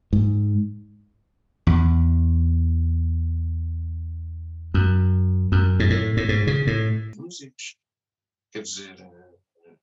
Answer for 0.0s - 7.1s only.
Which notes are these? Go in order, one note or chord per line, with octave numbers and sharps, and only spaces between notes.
G#2
E2
F#2
F#2
G#2
A2
A2
G#2
C#3
A2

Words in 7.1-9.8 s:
músicos. Quer dizer,